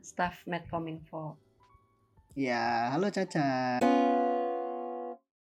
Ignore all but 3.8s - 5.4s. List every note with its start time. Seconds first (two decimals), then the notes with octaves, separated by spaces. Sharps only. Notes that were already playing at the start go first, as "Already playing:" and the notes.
3.81 B3 C#4 F4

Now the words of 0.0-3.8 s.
staff Medcominfo. ya halo Caca.